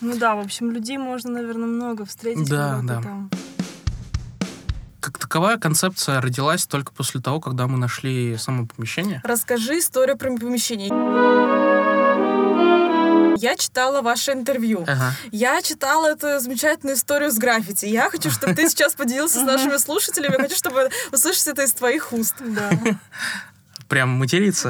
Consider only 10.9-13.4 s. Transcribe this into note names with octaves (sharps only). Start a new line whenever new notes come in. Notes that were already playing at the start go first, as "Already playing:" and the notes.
Already playing: G#3 B3 D#4
B4
C#5
G4
F4
G#3 B3 D4 E4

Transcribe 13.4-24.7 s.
Я читала ваше интервью. Ага. Я читала эту замечательную историю с граффити. Я хочу, чтобы ты сейчас поделился с нашими слушателями. Я хочу, чтобы услышать это из твоих уст. Да, Прям материться.